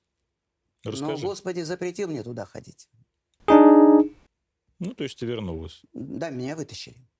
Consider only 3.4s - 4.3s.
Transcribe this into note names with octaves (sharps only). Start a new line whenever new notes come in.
D4 D#4 G#4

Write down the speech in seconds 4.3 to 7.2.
Ну, то есть ты вернулась. Да, меня вытащили.